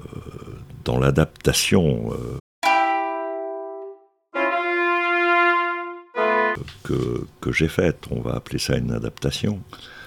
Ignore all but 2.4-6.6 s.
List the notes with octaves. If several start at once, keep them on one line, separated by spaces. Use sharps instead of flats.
E4 G4
C#4 E4 F4
F4
A3 B3 F4 B4